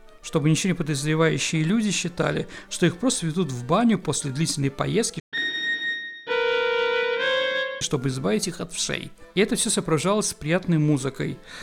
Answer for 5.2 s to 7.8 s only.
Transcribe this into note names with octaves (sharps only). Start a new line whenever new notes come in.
A#6
A#4 B4
C5 C#5